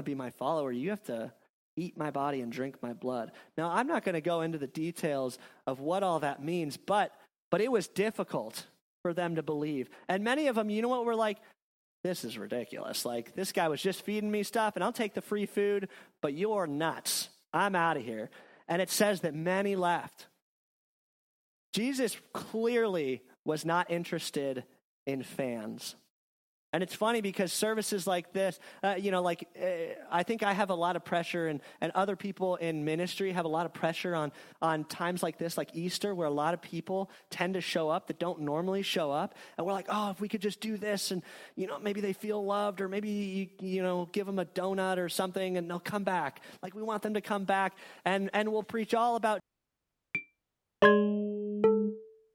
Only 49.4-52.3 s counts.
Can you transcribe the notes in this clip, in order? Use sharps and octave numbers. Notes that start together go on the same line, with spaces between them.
D7
G#3 D5 C6 G#6
A4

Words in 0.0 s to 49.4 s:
to be my follower, you have to eat my body and drink my blood. Now, I'm not going to go into the details of what all that means, but but it was difficult for them to believe. And many of them, you know what, were like, this is ridiculous. Like, this guy was just feeding me stuff, and I'll take the free food, but you're nuts. I'm out of here. And it says that many left. Jesus clearly was not interested in fans. And it's funny because services like this, uh, you know, like uh, I think I have a lot of pressure, and, and other people in ministry have a lot of pressure on, on times like this, like Easter, where a lot of people tend to show up that don't normally show up. And we're like, oh, if we could just do this, and, you know, maybe they feel loved, or maybe, you, you know, give them a donut or something, and they'll come back. Like we want them to come back, and, and we'll preach all about